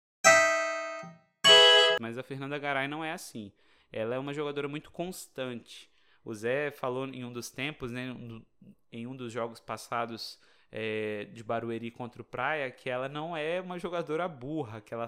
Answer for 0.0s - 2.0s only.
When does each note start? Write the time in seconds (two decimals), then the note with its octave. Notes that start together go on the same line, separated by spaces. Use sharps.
0.25 D#4 E5 G5
1.44 G#4 B4 E5 C#6 G#6 F#7